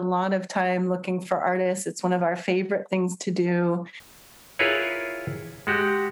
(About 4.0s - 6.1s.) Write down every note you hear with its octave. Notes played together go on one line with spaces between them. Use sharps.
E4 F4 G#4 A#4 B4 C#5
G#3 F#4 G4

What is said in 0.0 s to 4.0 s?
lot of time looking for artists. It's one of our favorite things to do.